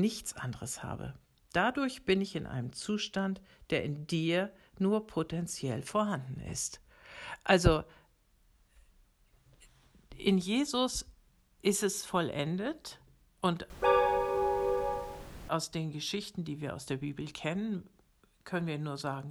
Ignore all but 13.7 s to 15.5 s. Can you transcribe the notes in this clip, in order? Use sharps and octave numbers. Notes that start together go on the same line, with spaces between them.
G4 B4 C#5 G#5 A#5 D6